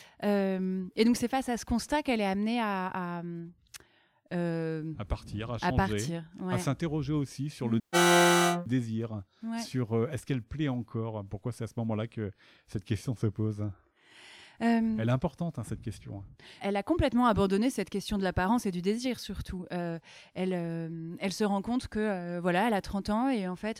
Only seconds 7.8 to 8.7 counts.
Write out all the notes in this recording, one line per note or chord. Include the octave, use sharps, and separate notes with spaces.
F3 G4 E5 F#5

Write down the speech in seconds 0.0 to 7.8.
Euh, et donc, c'est face à ce constat qu'elle est amenée à, à euh, à partir, à changer, à, s'interroger aussi sur le mm.